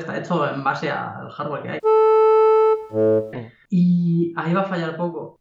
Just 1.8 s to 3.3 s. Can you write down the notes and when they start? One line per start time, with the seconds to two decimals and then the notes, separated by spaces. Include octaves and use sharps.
1.85 A4
2.92 A2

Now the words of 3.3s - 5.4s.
Mm. Y ahí va a fallar poco.